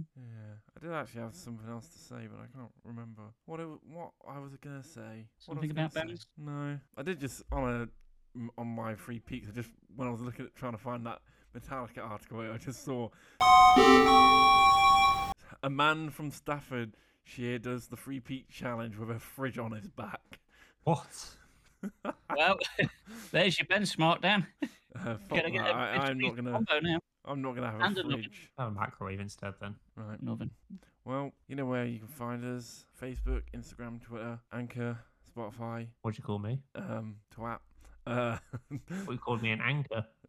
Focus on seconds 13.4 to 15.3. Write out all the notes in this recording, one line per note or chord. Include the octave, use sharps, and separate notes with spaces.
F#5 C6 D#6
C4 G4 A4
G5 C#6